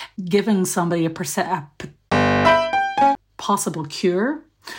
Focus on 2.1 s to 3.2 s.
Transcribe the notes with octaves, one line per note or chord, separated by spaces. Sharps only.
G1
E5 B5 G6 D7
G5
C#4 G#5